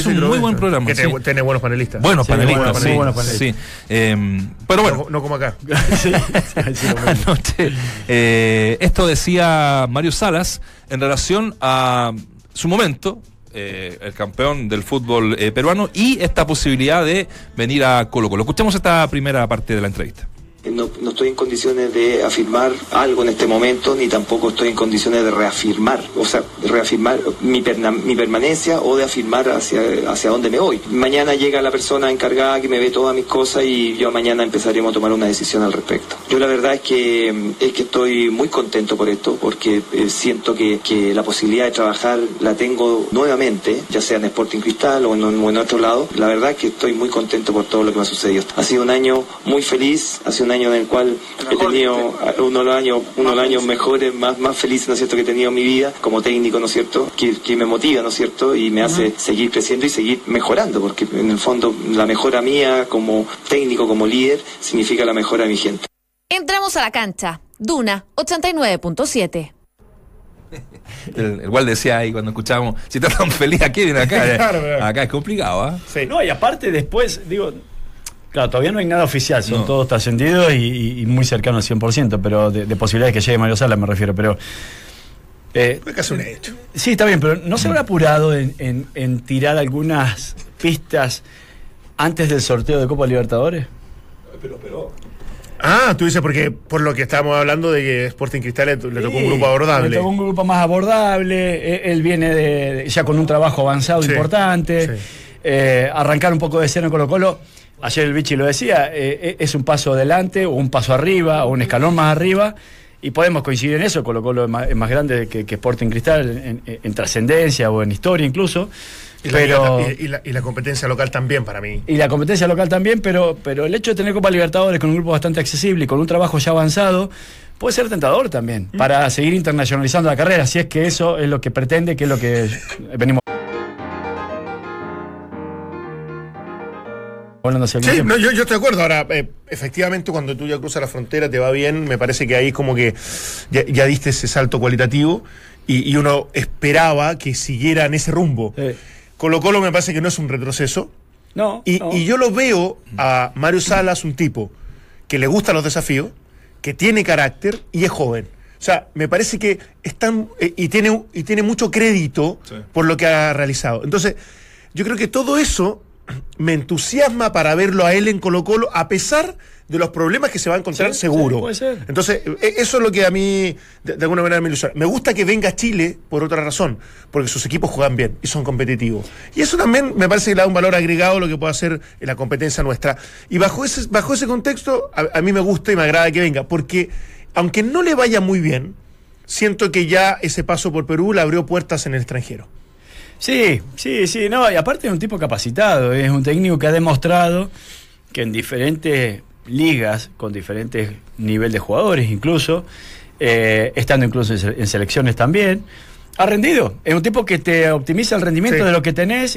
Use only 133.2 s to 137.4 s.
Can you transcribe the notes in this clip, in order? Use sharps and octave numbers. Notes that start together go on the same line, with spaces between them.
G2 D3 G#3 G4 A#4
A#4
F4 G#4
F2 D3 F3 G#3 G4
F4 G#4
G4 A#4
G#4 C5
G#2 F3 A#3 C5 D#5
G4 A#4
F4 G#4
F2 D3 F3 G#3
F2 D#3 G3 A#3
F4
D#2 D#3 A#3 G4
F4
G2 F3 G#3 G4
F4 G#4
G4 A#4
G#4 C5
A#2 G#3 A#4 D5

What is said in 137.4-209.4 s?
hablando hace sí, no, yo, yo, estoy de acuerdo. Ahora, eh, efectivamente, cuando tú ya cruzas la frontera, te va bien, me parece que ahí como que ya, diste ese salto cualitativo y, uno esperaba que siguiera en ese rumbo. Colo Colo me parece que no es un retroceso. No y, y yo lo veo a Mario Salas, un tipo que le gustan los desafíos, que tiene carácter y es joven. O sea, me parece que están eh, y tiene y tiene mucho crédito por lo que ha realizado. Entonces, yo creo que todo eso me entusiasma para verlo a él en Colo Colo, a pesar de los problemas que se va a encontrar seguro. puede ser. Entonces, e, eso es lo que a mí, de, alguna manera, me ilusiona. Me gusta que venga a Chile por otra razón, porque sus equipos juegan bien y son competitivos. Y eso también me parece que le da un valor agregado a lo que puede hacer en la competencia nuestra. Y bajo ese, bajo ese contexto, a mí me gusta y me agrada que venga, porque aunque no le vaya muy bien, siento que ya ese paso por Perú le abrió puertas en el extranjero. Sí, sí, sí, no, y aparte es un tipo capacitado, es un técnico que ha demostrado que en diferentes ligas, con diferentes niveles de jugadores incluso, eh, estando incluso en selecciones también, ha rendido. Es un tipo que te optimiza el rendimiento de lo que tenés